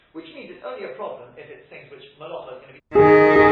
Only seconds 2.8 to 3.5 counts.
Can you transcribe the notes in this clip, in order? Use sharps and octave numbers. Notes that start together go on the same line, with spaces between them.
D#3 G#4
G#4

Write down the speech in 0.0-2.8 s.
Which means it's only a problem if it's things which malacha is going to be